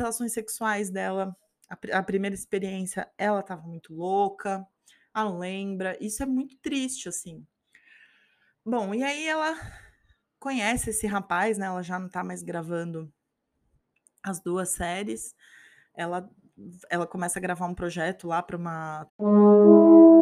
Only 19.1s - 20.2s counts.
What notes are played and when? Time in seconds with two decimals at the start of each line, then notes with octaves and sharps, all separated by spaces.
19.21 G#3
19.64 E4